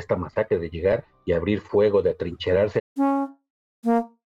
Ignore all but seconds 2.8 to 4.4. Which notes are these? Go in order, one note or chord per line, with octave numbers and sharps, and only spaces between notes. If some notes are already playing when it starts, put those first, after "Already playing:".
C#4
A#3